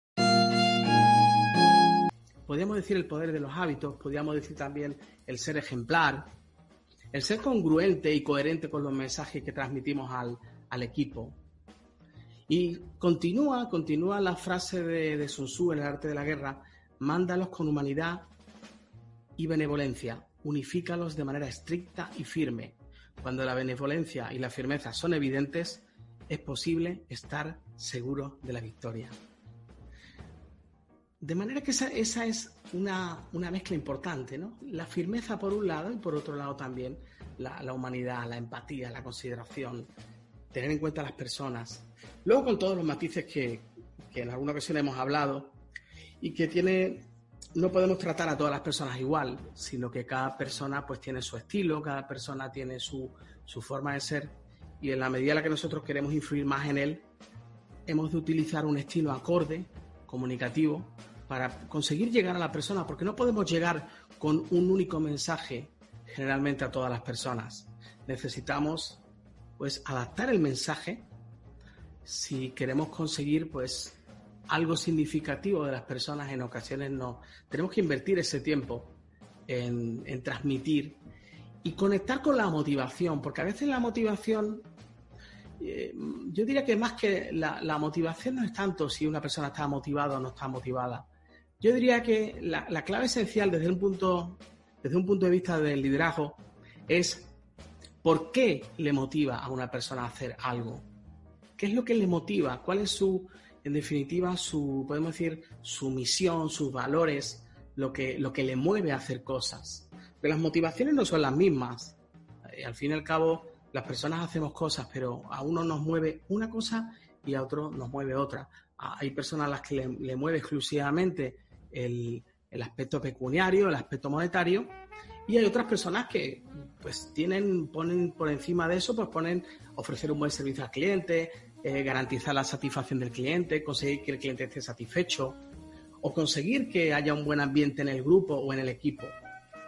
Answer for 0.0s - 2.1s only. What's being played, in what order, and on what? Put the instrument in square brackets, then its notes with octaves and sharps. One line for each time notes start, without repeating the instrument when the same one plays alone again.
[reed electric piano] A#2 G3 A#3 F4 [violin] F5
[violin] F5
[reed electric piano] A#2 G#3 D#4 [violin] G#5
[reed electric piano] F3 G#3 C#4 F4 [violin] G#5